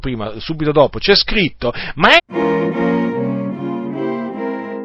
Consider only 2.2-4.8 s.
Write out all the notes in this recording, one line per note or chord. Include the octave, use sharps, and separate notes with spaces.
E3 G#3 C#4 F4 A#4
F3 A#3 C#4 F4 A#4
C3 G3 A#3 C#4
C#3 G3 A#3 F4
A#3 E4 G4 C5
G#3 C4 E4 A#4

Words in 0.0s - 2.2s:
prima, subito dopo, c'è scritto, ma